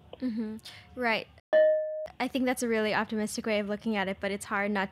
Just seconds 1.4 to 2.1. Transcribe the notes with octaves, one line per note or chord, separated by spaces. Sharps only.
D#5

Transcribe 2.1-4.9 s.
I think that's a really optimistic way of looking at it, but it's hard not